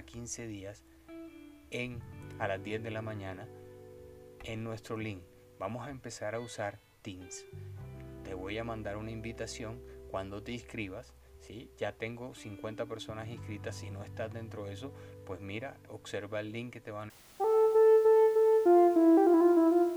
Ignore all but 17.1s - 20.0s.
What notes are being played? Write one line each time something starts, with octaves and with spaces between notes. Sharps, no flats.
G4
A4
A4
A4
A4
F4
E4
G4
F4
E4
F4
E4
F4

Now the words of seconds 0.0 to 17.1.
15 días en a las 10 de la mañana en nuestro link. Vamos a empezar a usar Teams. Te voy a mandar una invitación cuando te inscribas ya tengo 50 personas inscritas, si no estás dentro de eso, pues mira, observa el link que te van